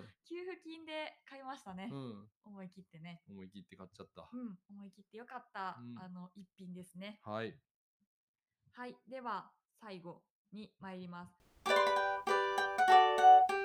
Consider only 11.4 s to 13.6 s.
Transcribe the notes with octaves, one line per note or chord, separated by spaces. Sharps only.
G4 B4 D5 D6
C6
B5
G5
G4 B4 D5
G5
F#5
F#4 A4 D5
F#5
G4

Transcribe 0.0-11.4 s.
ね給付金で買いましたね、うん、うん、思い切ってね。思い切って買っちゃった、うん、思い切ってよかった、うん。あの一品ですね。はい。はい、では最後に参ります。